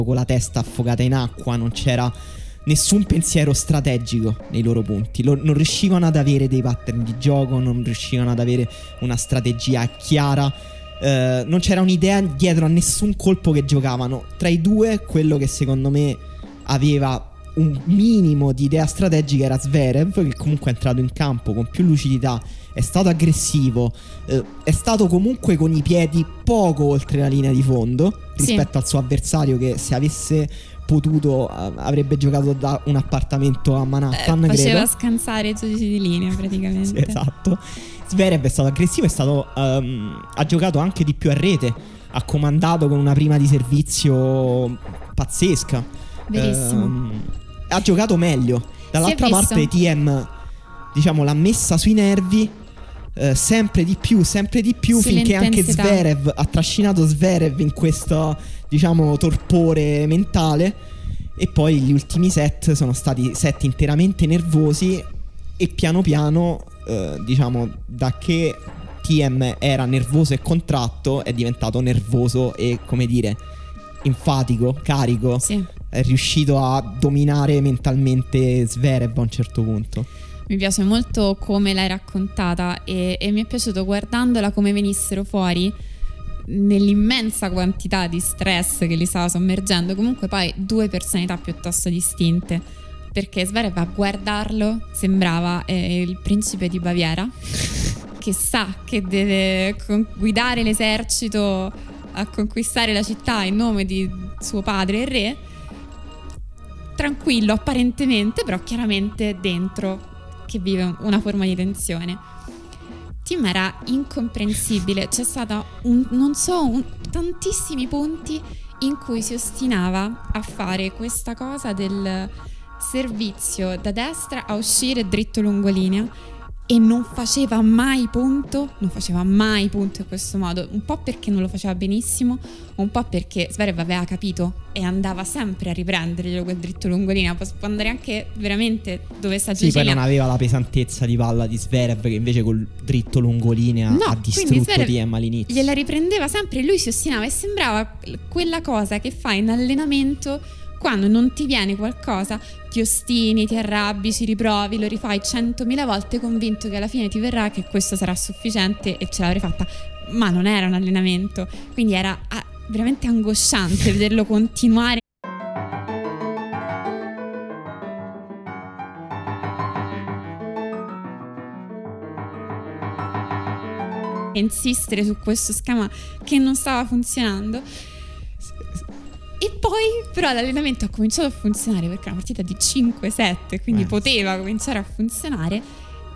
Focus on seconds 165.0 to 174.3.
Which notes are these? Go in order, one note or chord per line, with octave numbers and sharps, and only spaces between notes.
F#3 C5
F#3 E5
G2 F#5
G2 G5
A3 A5
D#3 B5
A3 B5
A3 A5
F#2 G5
E5
F#2 F#5
A3 G4
A3 A4
A3 B4
A3 B4
D#3 C5
F#2 D#5
G3 E5
F#2
G3
G3
F#2 F#5
F#2
F#2 G5
E3
G2 A5
G2 A5
G2 B5
G2 C6
G2
G3
G2
E3
A3
A3 A5
F#3 D#6
F#3 E6
B2
B2
B2
F#3
A3
G2
D#3
G2
A3 D#6
G2
D#3
G2
G2 E6
G2
G2
G2
A3
F#3 G5
A3 A5
B5
F#3 C6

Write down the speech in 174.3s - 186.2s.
a insistere su questo schema che non stava funzionando. E poi però l'allenamento ha cominciato a funzionare perché è una partita di 5-7, quindi eh. poteva cominciare a funzionare